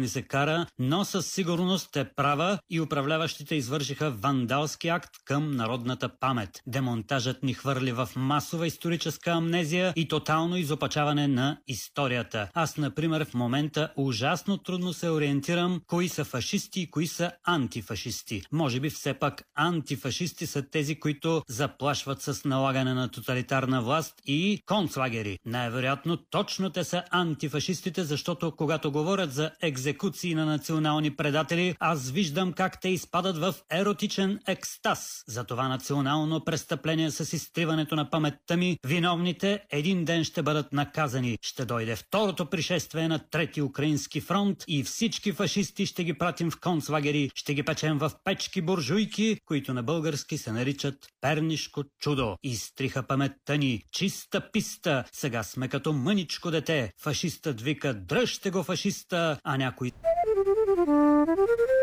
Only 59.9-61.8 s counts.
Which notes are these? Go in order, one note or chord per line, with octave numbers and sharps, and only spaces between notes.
E5
F5
A4
G4
G4
A4
G4
F4
D4
E4
G4
A#4
A#4
C5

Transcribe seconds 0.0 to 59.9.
ни се кара, но със сигурност е права и управляващите извършиха вандалски акт към народната памет. Демонтажът ни хвърли в масова историческа амнезия и тотално изопачаване на историята. Аз, например, в момента ужасно трудно се ориентирам кои са фашисти и кои са антифашисти. Може би все пак антифашисти са тези, които заплашват с налагане на тоталитарна власт и концлагери. Най-вероятно точно те са антифашистите, защото когато говорят за екзекуции на национални предатели, аз виждам как те изпадат в еротичен екстаз. За това национално престъпление с изтриването на паметта ми, виновните един ден ще бъдат наказани. Ще дойде второто пришествие на трети украински фронт и всички фашисти ще ги пратим в концлагери, ще ги печем в печки буржуйки, които на български се наричат пернишко чудо. Изтриха паметта ни, чиста писта, сега сме като мъничко дете. Фашистът вика, дръжте го фашиста, а някой